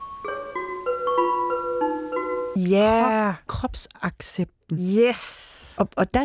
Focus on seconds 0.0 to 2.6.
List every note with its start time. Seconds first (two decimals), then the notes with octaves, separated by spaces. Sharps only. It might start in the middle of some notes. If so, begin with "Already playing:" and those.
Already playing: C#6
0.25 G#4 C#5
0.55 F#4
0.86 B4
1.07 C#6
1.18 F4 B5
1.50 B4
1.81 D#4
2.12 F#4 B4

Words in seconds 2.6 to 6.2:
Yeah. Kropsaccepten. Yes. Og, og der